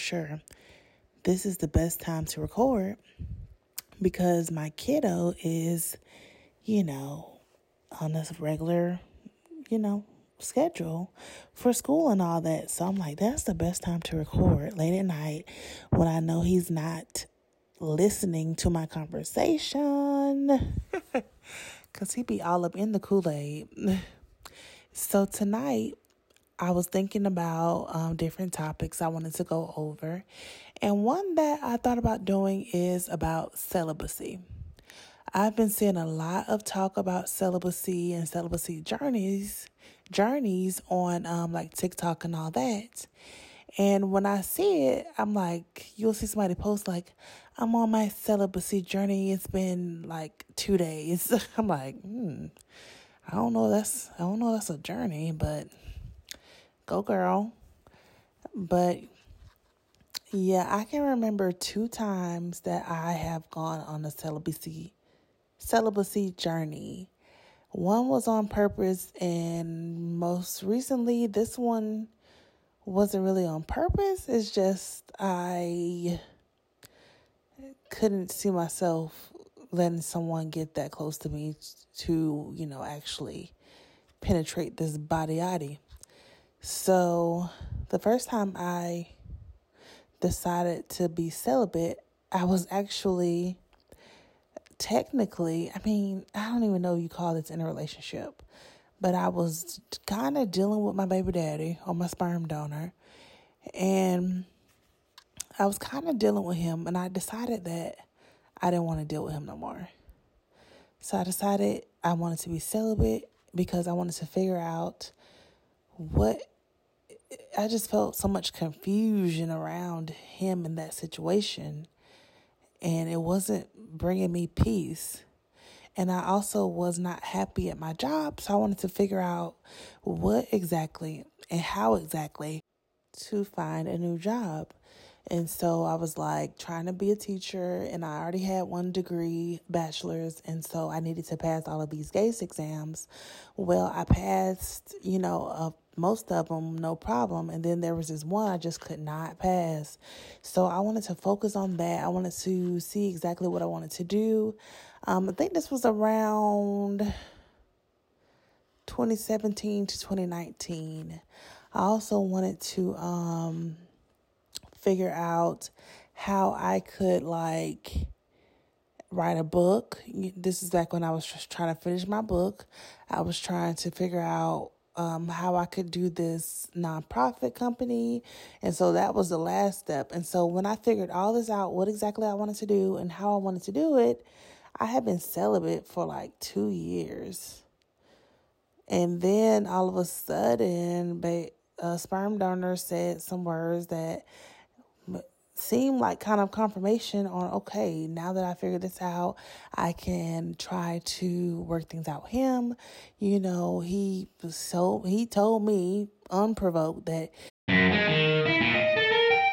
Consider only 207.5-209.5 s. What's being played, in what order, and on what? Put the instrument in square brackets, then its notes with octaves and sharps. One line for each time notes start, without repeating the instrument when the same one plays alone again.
[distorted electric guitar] F#2
G#3
D#3
E4
A#2
D#5
A4
A#4
G5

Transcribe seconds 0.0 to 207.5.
sure, this is the best time to record because my kiddo is, you know, on a regular, you know, schedule for school and all that. So I'm like, that's the best time to record late at night when I know he's not listening to my conversation because he be all up in the Kool Aid. So tonight, I was thinking about um, different topics I wanted to go over. And one that I thought about doing is about celibacy. I've been seeing a lot of talk about celibacy and celibacy journeys, journeys on um, like TikTok and all that. And when I see it, I'm like, you'll see somebody post like, I'm on my celibacy journey. It's been like two days. I'm like, hmm, I don't know. That's I don't know. That's a journey, but Go girl. But yeah, I can remember two times that I have gone on a celibacy celibacy journey. One was on purpose and most recently this one wasn't really on purpose. It's just I couldn't see myself letting someone get that close to me to, you know, actually penetrate this body. So, the first time I decided to be celibate, I was actually technically, I mean, I don't even know you call this in a relationship, but I was kind of dealing with my baby daddy or my sperm donor. And I was kind of dealing with him, and I decided that I didn't want to deal with him no more. So I decided I wanted to be celibate because I wanted to figure out what I just felt so much confusion around him in that situation. And it wasn't bringing me peace. And I also was not happy at my job. So I wanted to figure out what exactly and how exactly to find a new job. And so I was like trying to be a teacher, and I already had one degree, bachelor's, and so I needed to pass all of these GACE exams. Well, I passed, you know, uh, most of them, no problem. And then there was this one I just could not pass. So I wanted to focus on that. I wanted to see exactly what I wanted to do. Um, I think this was around 2017 to 2019. I also wanted to um, figure out how I could like write a book. This is back when I was just trying to finish my book. I was trying to figure out um, how I could do this nonprofit company. And so that was the last step. And so when I figured all this out, what exactly I wanted to do and how I wanted to do it, I had been celibate for like two years. And then all of a sudden, a sperm donor said some words that seemed like kind of confirmation on okay now that i figured this out i can try to work things out with him. You know he so he told me unprovoked that